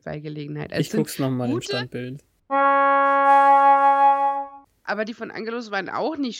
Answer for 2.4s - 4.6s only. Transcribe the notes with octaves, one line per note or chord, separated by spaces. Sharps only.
C#4
G#5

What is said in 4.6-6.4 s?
Aber die von Angelus waren auch nicht